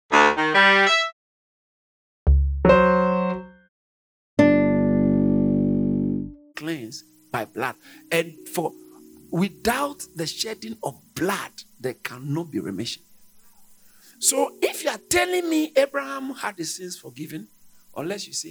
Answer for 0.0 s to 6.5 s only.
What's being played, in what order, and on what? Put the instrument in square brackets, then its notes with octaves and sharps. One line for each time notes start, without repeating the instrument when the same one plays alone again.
[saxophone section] D2
D#3
G3
E5
[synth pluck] C#2
[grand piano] F#3 C5
[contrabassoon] G1 [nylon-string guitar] D4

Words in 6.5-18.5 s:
cleansed by blood. And for without the shedding of blood, there cannot be remission. So if you are telling me Abraham had his sins forgiven, unless you say